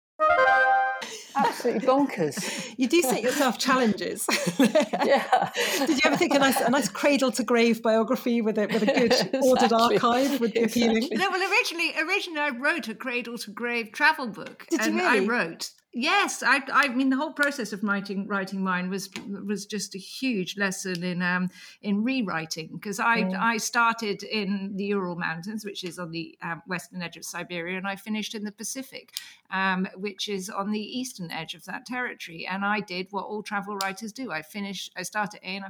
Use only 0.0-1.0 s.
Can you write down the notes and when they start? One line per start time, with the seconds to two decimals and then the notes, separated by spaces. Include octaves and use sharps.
0.21 D#5
0.29 F5
0.38 C5
0.46 G5